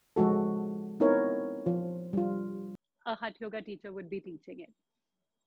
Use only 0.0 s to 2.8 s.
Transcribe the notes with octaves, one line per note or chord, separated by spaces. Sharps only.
F3 G#3 F#4 A4
B3 C4 D#4 E4 A#4 C#5
F3 F4
G3 F4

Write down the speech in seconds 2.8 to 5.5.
a Hatha Yoga teacher would be teaching it.